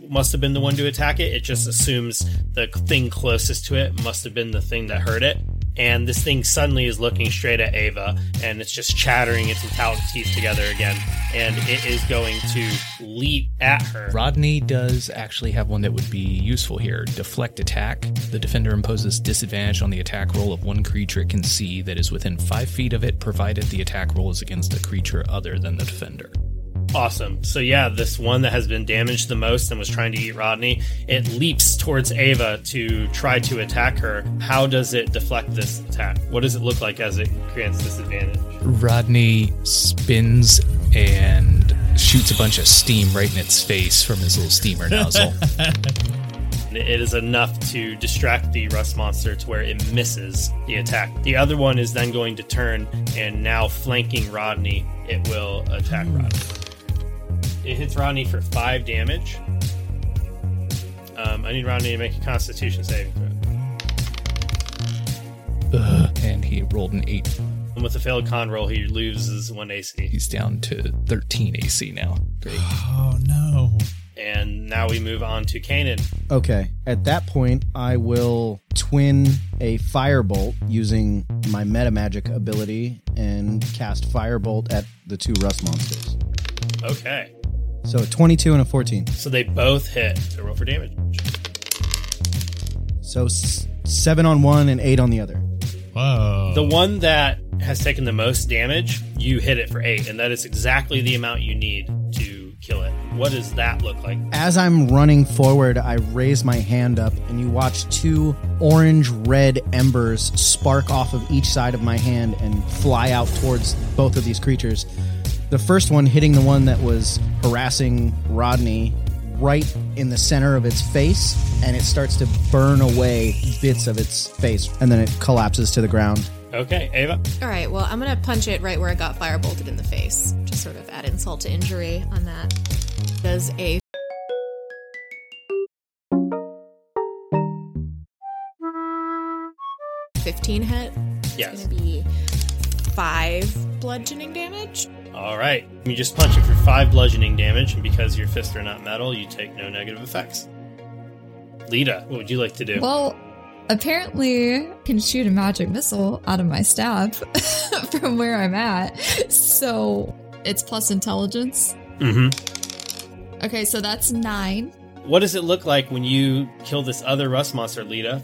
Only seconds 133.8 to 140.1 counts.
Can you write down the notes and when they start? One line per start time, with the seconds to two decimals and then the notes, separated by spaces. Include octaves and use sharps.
133.94 C#5
134.10 F#5
134.29 B4
134.70 G#6
134.94 B6
135.11 C#7
135.32 F7
135.50 G4
136.12 F#3 C#4 F4
136.32 A#4 D#5
136.96 G4 A4 A#5
137.32 D#3 G3 A#5 E7
137.75 D#2
138.22 G5
138.60 E4
138.72 E4
139.59 C#6
139.79 D5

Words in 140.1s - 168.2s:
15 hit? Yes. It's going to be five bludgeoning damage. All right. You just punch it for five bludgeoning damage, and because your fists are not metal, you take no negative effects. Lita, what would you like to do? Well, apparently I can shoot a magic missile out of my staff from where I'm at. So it's plus intelligence. mm-hmm. Okay, so that's nine. What does it look like when you kill this other rust monster, Lita,